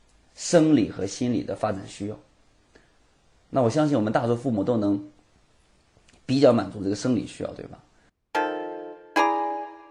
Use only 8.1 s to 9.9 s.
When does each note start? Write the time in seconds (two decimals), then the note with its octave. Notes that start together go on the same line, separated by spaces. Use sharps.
8.35 D#3 F3 A4
9.16 E4 G#4 D5 A#5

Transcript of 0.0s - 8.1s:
生理和心理的发展需要。那我相信我们大多数父母都能比较满足这个生理需要，对吧？